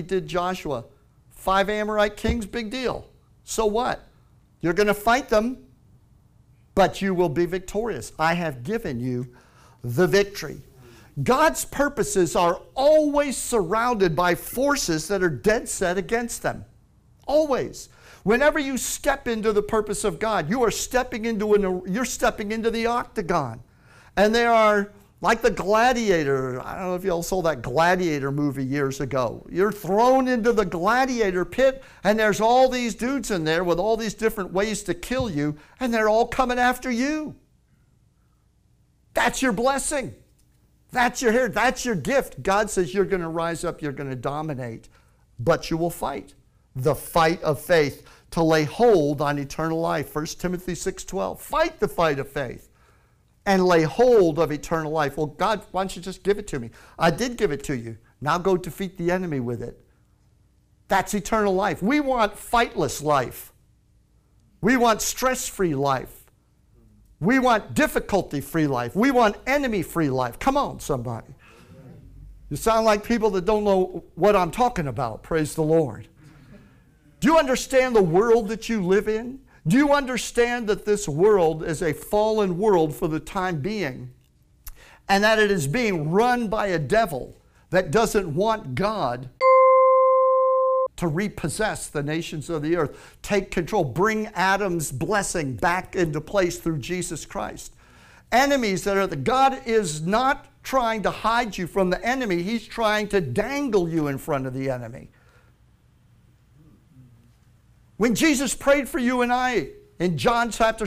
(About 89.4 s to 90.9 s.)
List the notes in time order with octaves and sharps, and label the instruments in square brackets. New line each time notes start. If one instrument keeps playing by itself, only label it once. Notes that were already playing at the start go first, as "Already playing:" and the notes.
[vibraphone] C5 C6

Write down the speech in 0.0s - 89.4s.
did Joshua. Five Amorite kings, big deal. So what? You're going to fight them, but you will be victorious. I have given you the victory. God's purposes are always surrounded by forces that are dead set against them. Always. Whenever you step into the purpose of God, you are stepping into an, you're stepping into the octagon. And there are like the gladiator. I don't know if you all saw that gladiator movie years ago. You're thrown into the gladiator pit, and there's all these dudes in there with all these different ways to kill you, and they're all coming after you. That's your blessing. That's your hair. That's your gift. God says you're going to rise up, you're going to dominate, but you will fight the fight of faith to lay hold on eternal life. 1 timothy 6.12 fight the fight of faith and lay hold of eternal life. Well god why don't you just give it to me? I did give it to you. Now go defeat the enemy with it. That's eternal life. We want fightless life. We want stress-free life. We want difficulty-free life. We want enemy-free life. Come on somebody. You sound like people that don't know what i'm talking about. Praise the lord do you understand the world that you live in? Do you understand that this world is a fallen world for the time being and that it is being run by a devil that doesn't want God